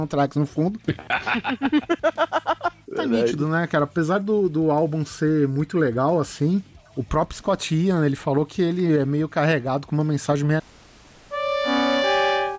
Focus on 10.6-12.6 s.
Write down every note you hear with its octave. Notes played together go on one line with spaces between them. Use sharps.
C#5 D5
B3 C#4
G4 G#5